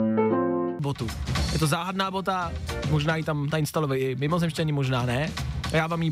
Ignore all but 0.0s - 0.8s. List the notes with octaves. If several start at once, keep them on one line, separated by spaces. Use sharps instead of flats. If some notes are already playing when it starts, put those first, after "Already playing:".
Already playing: A2
A4
F3 C4